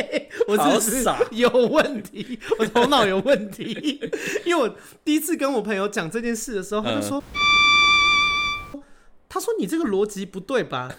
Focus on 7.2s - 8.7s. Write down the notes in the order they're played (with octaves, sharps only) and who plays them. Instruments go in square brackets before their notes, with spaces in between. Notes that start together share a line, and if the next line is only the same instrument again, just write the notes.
[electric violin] D6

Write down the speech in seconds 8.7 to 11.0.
嗯他说：“你这个逻辑不对吧？